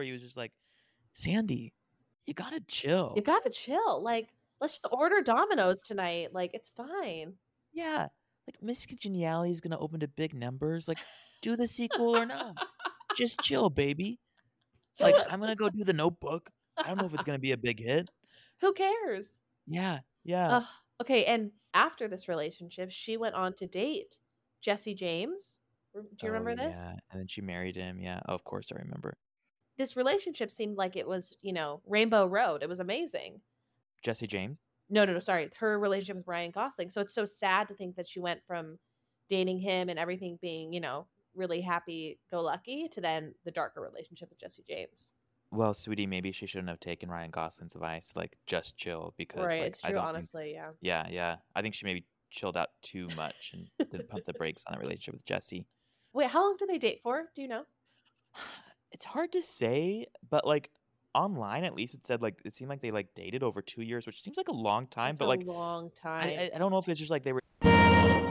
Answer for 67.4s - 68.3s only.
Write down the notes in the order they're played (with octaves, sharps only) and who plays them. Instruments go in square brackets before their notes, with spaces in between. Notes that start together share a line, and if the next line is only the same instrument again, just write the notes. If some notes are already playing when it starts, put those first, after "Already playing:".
[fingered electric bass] F2 G#2 [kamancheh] A#4